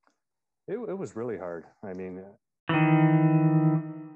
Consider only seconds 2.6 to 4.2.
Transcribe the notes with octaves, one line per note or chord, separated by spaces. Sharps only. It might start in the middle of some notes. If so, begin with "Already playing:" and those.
D#3 E3